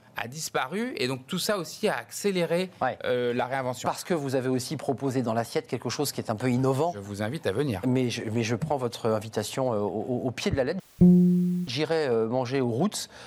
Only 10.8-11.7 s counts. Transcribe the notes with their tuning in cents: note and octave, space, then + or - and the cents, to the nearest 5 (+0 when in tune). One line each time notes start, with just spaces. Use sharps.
F3 +40